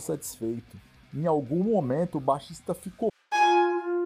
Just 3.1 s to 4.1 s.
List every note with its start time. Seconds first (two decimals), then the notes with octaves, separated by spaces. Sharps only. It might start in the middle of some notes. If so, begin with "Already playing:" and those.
3.33 F4 G#5
3.77 F4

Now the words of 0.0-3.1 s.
satisfeito. Em algum momento o baixista ficou